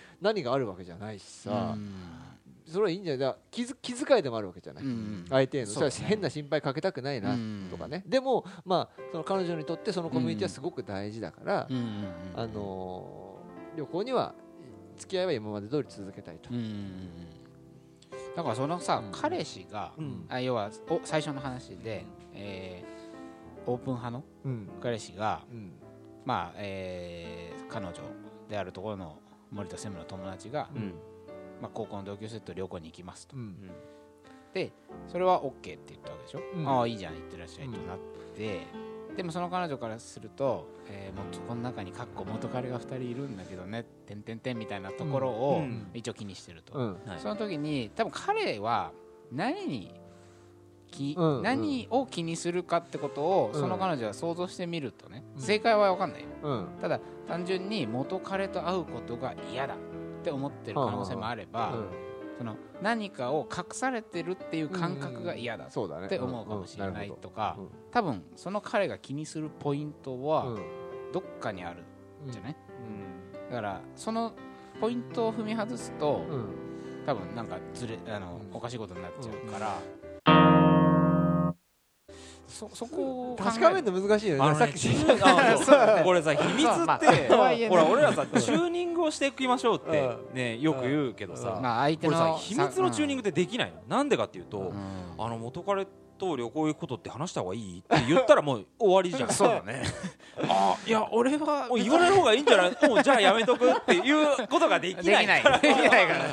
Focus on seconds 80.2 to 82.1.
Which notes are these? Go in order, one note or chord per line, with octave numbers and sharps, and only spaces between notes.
F2 D#3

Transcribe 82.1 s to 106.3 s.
そそこを確かめるの難しいよね。あのさっきこれさ秘密まあまあってとはいえねほら俺らさチューニングをしていきましょうってうねよく言うけどさ。まあ相手これさの秘密のチューニングってできないの？なんでかっていうとうん。あの元彼と旅行行くことって話した方がいいって言ったらもう 終わりじゃん。そうだね。あいや俺はもう言わない方がいいんじゃない？もうじゃあやめとくっていうことができできないないできないから。